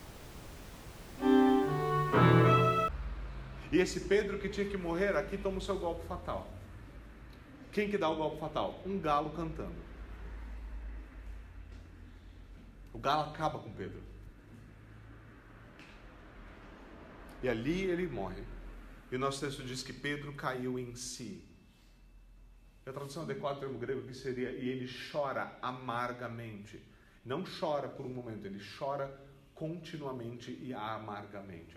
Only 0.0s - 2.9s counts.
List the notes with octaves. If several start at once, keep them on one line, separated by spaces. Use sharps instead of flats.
C4 D4 G4
D3 F#4
F2 B2 D3 E3
E5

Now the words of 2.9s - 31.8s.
E esse Pedro que tinha que morrer aqui toma o seu golpe fatal. Quem que dá o golpe fatal? Um galo cantando. O galo acaba com Pedro. E ali ele morre. E o nosso texto diz que Pedro caiu em si. A tradução adequada do termo grego que seria e ele chora amargamente. Não chora por um momento, ele chora continuamente e amargamente.